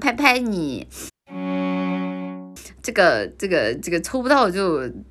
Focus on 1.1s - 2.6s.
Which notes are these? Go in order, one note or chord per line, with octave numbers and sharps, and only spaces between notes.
F#3 C#4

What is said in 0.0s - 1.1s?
拍拍你，